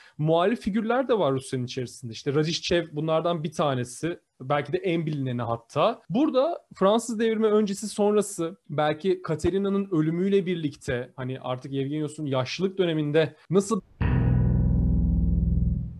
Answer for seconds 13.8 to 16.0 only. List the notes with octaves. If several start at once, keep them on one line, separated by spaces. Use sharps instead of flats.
E1 B1 G2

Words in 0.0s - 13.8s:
muhalif figürler de var Rusya'nın içerisinde. İşte Radishchev bunlardan bir tanesi. Belki de en bilineni hatta. Burada Fransız devrimi öncesi sonrası belki Katerina'nın ölümüyle birlikte hani artık Yevgenios'un yaşlılık döneminde nasıl